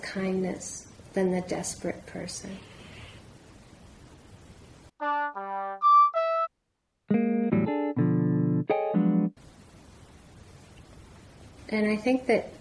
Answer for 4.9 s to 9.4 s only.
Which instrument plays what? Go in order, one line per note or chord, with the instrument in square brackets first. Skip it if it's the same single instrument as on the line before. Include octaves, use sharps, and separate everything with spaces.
[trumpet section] D4
G3
D6
E5
[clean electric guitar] G#3 A#3
E2 A2 F#3 G3
D4 G#4 A4
B2 D3 F3
G#4 A4 C#5 D#5 G5 G#5
F3 F#3 G#3 B3 D4